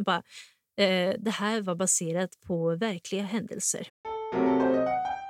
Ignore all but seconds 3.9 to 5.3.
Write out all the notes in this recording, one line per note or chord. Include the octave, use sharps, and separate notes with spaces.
A4
C3 F#3 A3 A#4
A4
C5
D#5
F#5
G5